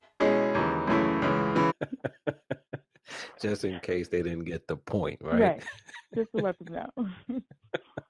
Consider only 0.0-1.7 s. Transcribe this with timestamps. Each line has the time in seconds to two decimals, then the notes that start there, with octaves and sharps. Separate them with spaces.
0.20 B2 G#3 C#4 E4 G#4
0.55 D#2 C#3 E3
0.87 F#2 C#3 E3 A3 E4
1.22 C#2 C#3 E3
1.55 C#3 E3